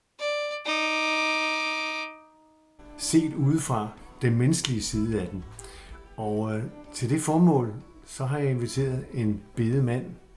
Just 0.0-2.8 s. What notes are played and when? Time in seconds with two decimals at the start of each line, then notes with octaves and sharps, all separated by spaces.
0.19 D5
0.66 D#4 D6